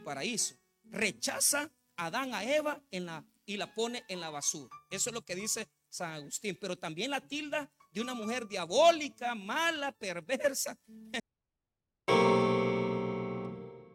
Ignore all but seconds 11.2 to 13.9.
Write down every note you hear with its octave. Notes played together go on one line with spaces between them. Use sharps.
B1 C3 A3 A#3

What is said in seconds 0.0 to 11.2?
paraíso. Rechaza Adán a Eva en la, y la pone en la basura. Eso es lo que dice San Agustín. Pero también la tilda de una mujer diabólica, mala, perversa.